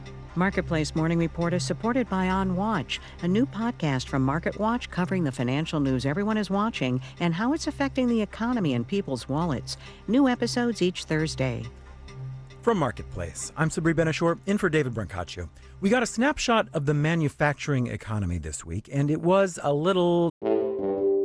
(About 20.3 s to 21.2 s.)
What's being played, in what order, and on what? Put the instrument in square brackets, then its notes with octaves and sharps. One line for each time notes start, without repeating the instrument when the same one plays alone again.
[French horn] A2 [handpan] G4
[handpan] C5
[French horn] G2 [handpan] D4
[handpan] G4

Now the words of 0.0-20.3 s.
Marketplace Morning Report is supported by On Watch, a new podcast from Market Watch covering the financial news everyone is watching and how it's affecting the economy and people's wallets. New episodes each Thursday. From Marketplace, I'm Sabri Ben-Achour, in for David Brancaccio. We got a snapshot of the manufacturing economy this week, and it was a little